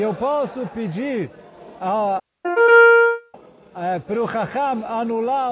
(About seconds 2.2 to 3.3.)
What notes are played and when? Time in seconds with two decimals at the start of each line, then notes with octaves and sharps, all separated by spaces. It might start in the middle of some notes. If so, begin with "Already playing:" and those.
2.45 F4
2.56 A#4
2.68 A#4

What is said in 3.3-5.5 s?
uh, para o Chacham anular